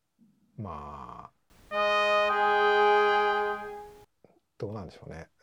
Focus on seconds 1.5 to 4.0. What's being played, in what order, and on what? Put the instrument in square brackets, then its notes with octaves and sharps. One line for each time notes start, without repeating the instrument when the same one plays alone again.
[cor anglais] G#3 [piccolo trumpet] D#5
[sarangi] G#4 [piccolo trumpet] G5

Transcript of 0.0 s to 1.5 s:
ま